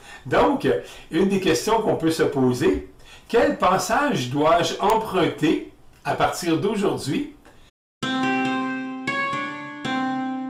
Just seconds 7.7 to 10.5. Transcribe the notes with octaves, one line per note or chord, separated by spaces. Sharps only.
C4
G4
C5
C#5
D4
C4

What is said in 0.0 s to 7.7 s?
Donc, une des questions qu'on peut se poser, quel passage dois-je emprunter à partir d'aujourd'hui